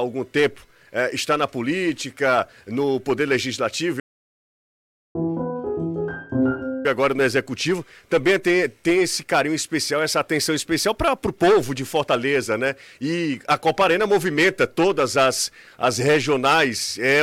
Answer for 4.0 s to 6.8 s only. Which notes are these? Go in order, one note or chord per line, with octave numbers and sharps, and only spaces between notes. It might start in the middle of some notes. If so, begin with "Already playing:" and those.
E3
B3
G#4
E3
G#4
G6
C3
F6
C4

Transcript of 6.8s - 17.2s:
e agora no executivo, também tem, tem esse carinho especial, essa atenção especial para o povo de Fortaleza, né? E a Copa Arena movimenta todas as, as regionais, é